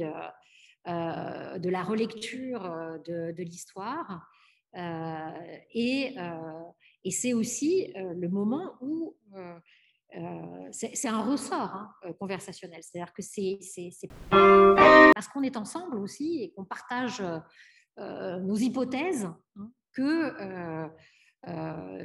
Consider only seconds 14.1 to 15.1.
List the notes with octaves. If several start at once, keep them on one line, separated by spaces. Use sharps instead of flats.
G3 F4
C4 D#4 G4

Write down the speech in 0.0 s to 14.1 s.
euh, de la relecture de, l'histoire. et, c'est aussi le moment où c'est un ressort hein, conversationnel. C'est-à-dire que c'est